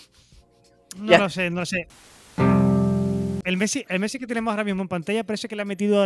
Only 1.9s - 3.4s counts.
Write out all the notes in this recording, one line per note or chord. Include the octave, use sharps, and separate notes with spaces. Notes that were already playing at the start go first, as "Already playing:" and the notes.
F2 C3 G3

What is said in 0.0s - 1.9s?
No Ya. lo sé, no lo sé.